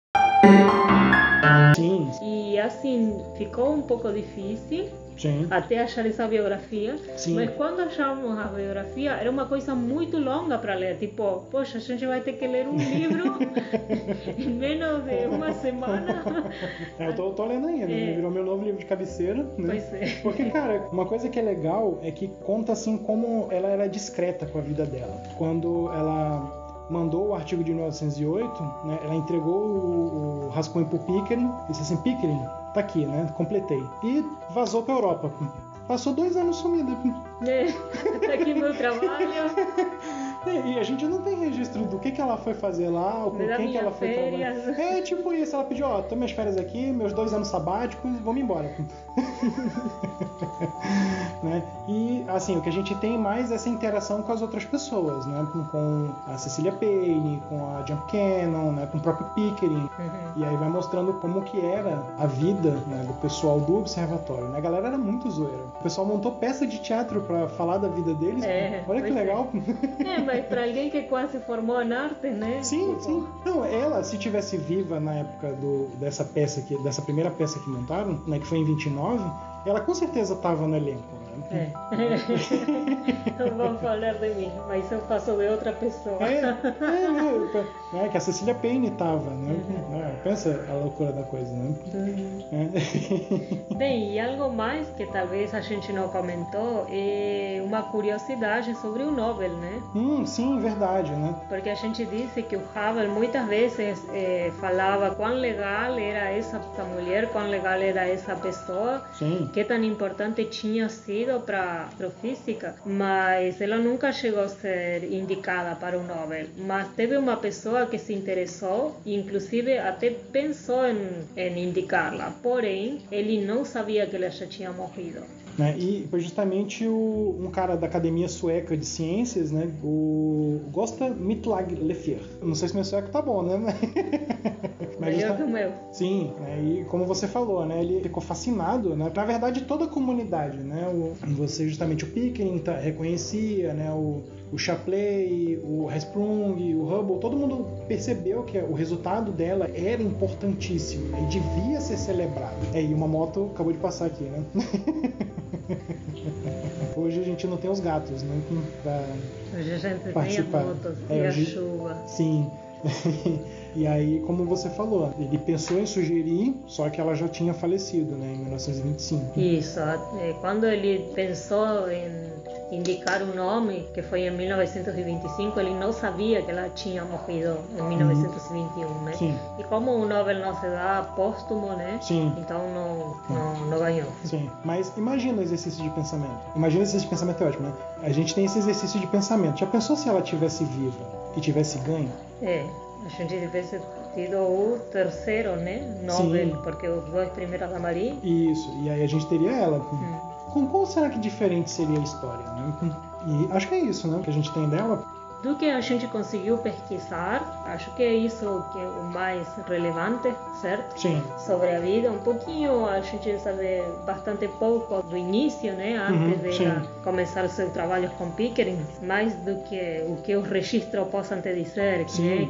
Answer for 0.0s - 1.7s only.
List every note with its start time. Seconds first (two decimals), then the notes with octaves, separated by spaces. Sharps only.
0.15 G5
0.43 G3
0.68 C6
0.88 C2
1.13 G#6
1.43 D3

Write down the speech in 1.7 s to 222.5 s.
Sim. E assim, ficou um pouco difícil Sim. até achar essa biografia. Sim. Mas quando achamos a biografia, era uma coisa muito longa para ler. Tipo, poxa, a gente vai ter que ler um livro em menos de uma semana. É, eu tô, tô lendo ainda, né? É. Virou meu novo livro de cabeceira. Né? Pois é. Porque, cara, uma coisa que é legal é que conta assim como ela era discreta com a vida dela. Quando ela mandou o artigo de 1908, né, ela entregou o, o rascunho pro Pickering e disse assim, Pickering, tá aqui, né? Completei. E vazou pra Europa. Passou dois anos sumida. É, tá aqui meu trabalho. E a gente não tem registro do que, que ela foi fazer lá, ou com dá quem que ela foi férias. trabalhar. É tipo isso, ela pediu, ó, tô minhas férias aqui, meus dois anos sabáticos, vamos embora. né? E assim, o que a gente tem mais é essa interação com as outras pessoas, né? Com, a Cecilia Payne, com a Jump Cannon, né? com o próprio Pickering. Uhum. E aí vai mostrando como que era a vida né, do pessoal do observatório. Né? A galera era muito zoeira. O pessoal montou peça de teatro pra falar da vida deles. É, Olha que é. legal. É, mas para alguém que quase formou em arte, né? Sim, Tipo, sim. Não, ela, se tivesse viva na época do, dessa peça que, dessa primeira peça que montaram, né, que foi em 29, ela com certeza estava no elenco. É. Não vão falar de mim, mas eu faço de outra pessoa. É, é, é, né, que a Cecília Payne tava, né? Uhum. Né, Pensa a loucura da coisa, né? É. Bem, e algo mais que talvez a gente não comentou é uma curiosidade sobre o Nobel, né? hum, sim, verdade, né? Porque a gente disse que o Hubble muitas vezes eh, falava quão legal era essa, essa mulher, quão legal era essa pessoa, Sim. que tão importante tinha sido para a física, mas ela nunca chegou a ser indicada para o Nobel. Mas teve uma pessoa que se interessou inclusive até pensou em, em indicá-la, porém ele não sabia que ela já tinha morrido. Né? E foi justamente o, um cara da Academia Sueca de Ciências, né? O Gosta Mitlag Lefier. Não sei se meu sueco tá bom, né? Mas Melhor que o meu. Sim, né? e como você falou, né? Ele ficou fascinado, né? Na verdade, toda a comunidade, né? O, você justamente o Pickering tá- reconhecia, né? O, o Shapley, o Hesprung, o Hubble, todo mundo percebeu que o resultado dela era importantíssimo né, e devia ser celebrado. É, e uma moto acabou de passar aqui, né? Hoje a gente não tem os gatos, né? Pra Hoje a gente tem as participar. motos É, e a chuva. Sim. e aí, como você falou, ele pensou em sugerir, só que ela já tinha falecido, né, em 1925. Isso, eh, quando ele pensou em indicar um nome, que foi em 1925, ele não sabia que ela tinha morrido em 1921, né? Sim. E como o Nobel não se dá póstumo, né? Sim. Então não, não, não ganhou. Sim, mas imagina o exercício de pensamento. Imagina o exercício de pensamento é ótimo, né? A gente tem esse exercício de pensamento. Já pensou se ela tivesse viva e tivesse ganho? É, a gente tivesse tido o terceiro, né? Nobel, Sim. porque os dois primeiros da Marie. Isso, e aí a gente teria ela. Hum. Com qual será que diferente seria a história, né? E acho que é isso, né? Que a gente tem dela. Do que a gente conseguiu pesquisar, acho que é isso que é o mais relevante, certo? Sim. Sobre a vida, um pouquinho a gente sabe bastante pouco do início, né? Antes Uhum, de começar os seus trabalhos com Pickering, mais do que o que os registros possam te dizer, né?